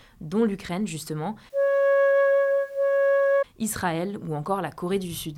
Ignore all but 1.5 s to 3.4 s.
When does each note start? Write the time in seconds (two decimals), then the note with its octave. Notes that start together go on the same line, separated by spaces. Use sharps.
1.54 C#5
2.76 C#5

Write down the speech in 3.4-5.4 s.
Israël ou encore la Corée du Sud.